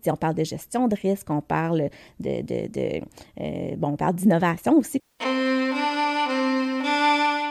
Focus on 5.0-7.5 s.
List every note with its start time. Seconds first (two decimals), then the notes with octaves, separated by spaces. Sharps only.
5.17 C4
5.71 D4
6.25 C4
6.81 D4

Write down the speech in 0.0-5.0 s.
on parle de gestion de risque, on parle de, de, bon, on parle d'innovation aussi